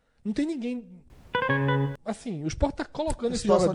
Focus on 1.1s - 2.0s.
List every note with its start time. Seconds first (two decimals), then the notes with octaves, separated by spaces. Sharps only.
1.35 B4
1.42 C5
1.49 C#3 C#5
1.68 B4